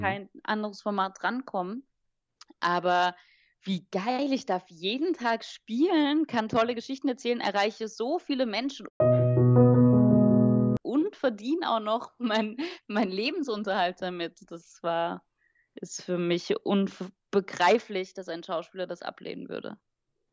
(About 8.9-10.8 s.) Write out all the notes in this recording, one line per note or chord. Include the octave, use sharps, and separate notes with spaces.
B2 D#5
B2
B2
B3
B3
G#3
G#3
B2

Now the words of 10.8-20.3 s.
und verdiene auch noch meinen mein Lebensunterhalt damit. Das war, ist für mich unbegreiflich, dass ein Schauspieler das ablehnen würde.